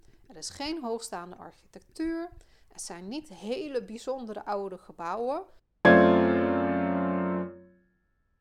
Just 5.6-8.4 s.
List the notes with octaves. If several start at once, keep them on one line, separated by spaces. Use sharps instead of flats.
F#2 A3 C4 F4 D5 G#6